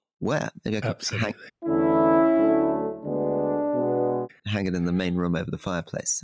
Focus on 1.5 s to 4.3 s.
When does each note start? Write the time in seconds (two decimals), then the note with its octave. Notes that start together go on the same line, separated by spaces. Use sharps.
1.64 E2 D3 A3 C#4 E4
2.34 D2 D3 F#3 A3
3.04 D2 D3 G#3 B3 D4
3.74 B2 G#3 B3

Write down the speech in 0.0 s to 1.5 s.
where. Maybe I could hang,